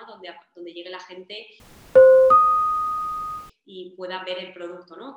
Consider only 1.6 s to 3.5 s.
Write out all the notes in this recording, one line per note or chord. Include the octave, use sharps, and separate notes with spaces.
C5
D#6